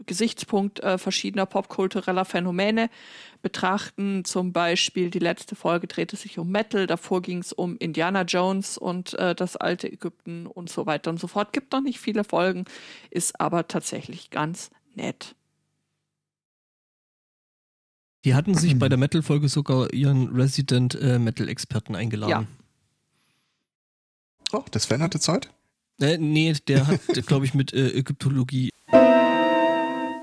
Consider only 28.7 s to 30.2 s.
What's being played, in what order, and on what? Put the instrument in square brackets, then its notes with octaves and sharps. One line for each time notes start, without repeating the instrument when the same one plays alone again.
[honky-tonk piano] B3 C4 D#4 [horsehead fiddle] E4 A#5 [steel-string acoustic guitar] E5